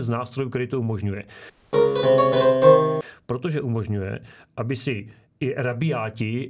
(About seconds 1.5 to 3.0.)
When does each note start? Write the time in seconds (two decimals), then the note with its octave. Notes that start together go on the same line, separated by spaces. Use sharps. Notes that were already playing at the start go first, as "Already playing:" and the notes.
1.73 C#2 A#4
1.96 B4
2.03 C3
2.18 C#5
2.32 C3 B4
2.41 C5
2.62 D#3 C5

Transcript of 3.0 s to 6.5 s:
Protože umožňuje, aby si i rabiáti